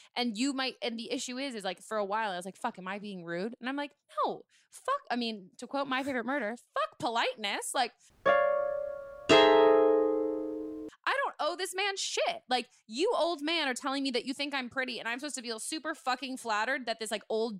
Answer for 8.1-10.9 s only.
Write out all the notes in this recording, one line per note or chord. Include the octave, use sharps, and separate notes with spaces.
C#5 D5 F5
D#4 G#4 A4 C5 E5 A#5